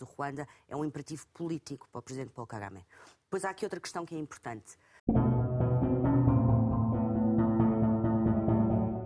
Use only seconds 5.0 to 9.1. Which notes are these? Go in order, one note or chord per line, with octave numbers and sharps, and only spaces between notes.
A#3
B2 A3
B2
B2 B3
B2 C4
B2 C#4
A2 C4
A2
A2
A2 B3
A2
A2
A2 A3
A2
A2
A2 G#3
A2 G3
A2 F#3